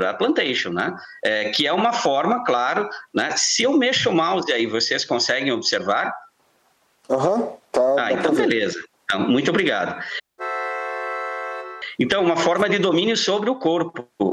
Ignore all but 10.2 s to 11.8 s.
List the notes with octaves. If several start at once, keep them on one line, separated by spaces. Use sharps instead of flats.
F#4 A4 C5 E5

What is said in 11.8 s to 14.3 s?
Então, uma forma de domínio sobre o corpo,